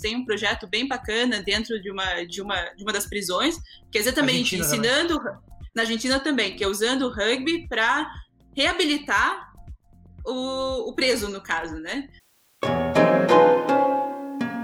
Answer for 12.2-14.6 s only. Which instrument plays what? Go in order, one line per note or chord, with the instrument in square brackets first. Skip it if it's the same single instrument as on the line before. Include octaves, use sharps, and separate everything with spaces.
[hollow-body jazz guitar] E2 A#2 C#5
E3 F#3 G#3 A#3 C4 D#4
D4 D#4 F4 B4 G#5 C6
C#4 C5
A#3